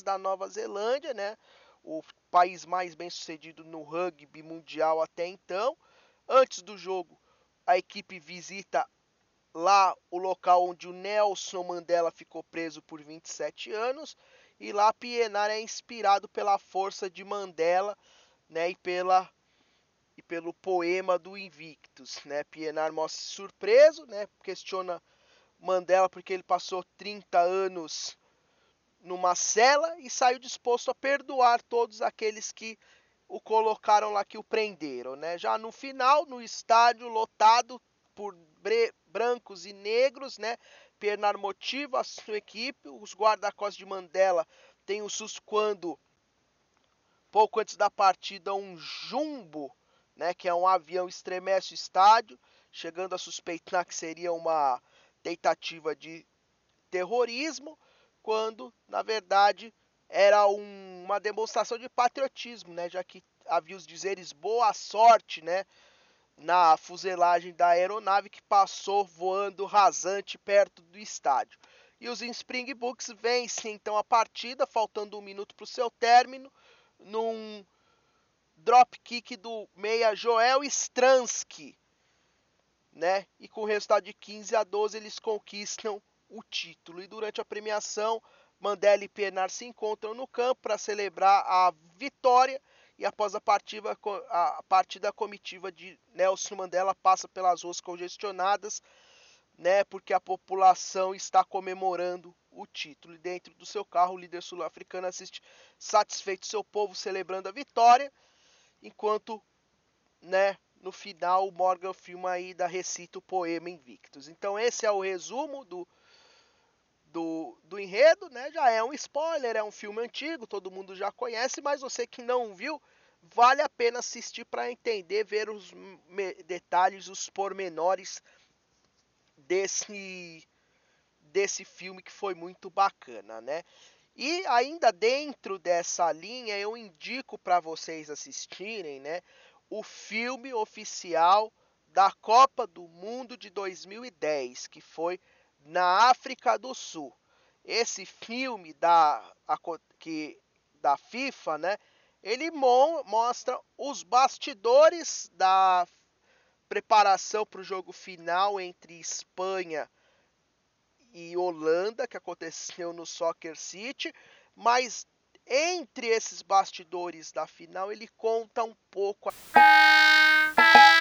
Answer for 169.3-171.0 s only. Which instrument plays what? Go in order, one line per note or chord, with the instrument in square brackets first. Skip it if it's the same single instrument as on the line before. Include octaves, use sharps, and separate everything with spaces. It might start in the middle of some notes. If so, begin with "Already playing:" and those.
[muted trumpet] D#4 [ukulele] G#5
[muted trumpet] E4 [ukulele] A5
[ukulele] G#5